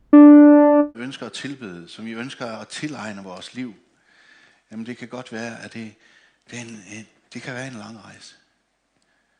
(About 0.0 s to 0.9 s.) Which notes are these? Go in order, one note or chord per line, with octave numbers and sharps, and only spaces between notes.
D4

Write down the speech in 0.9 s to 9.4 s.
ønsker at tilbede, som vi ønsker at tilegne vores liv. Jamen det kan godt være, at det, det, en, det kan være en lang rejse.